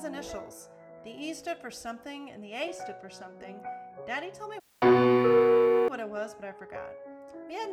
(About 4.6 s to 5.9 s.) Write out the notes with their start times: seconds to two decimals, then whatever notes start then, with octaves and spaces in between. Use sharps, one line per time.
4.82 B2 B3 F#4
5.24 A#4
5.66 F#4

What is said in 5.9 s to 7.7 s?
what it was, but I forgot. We had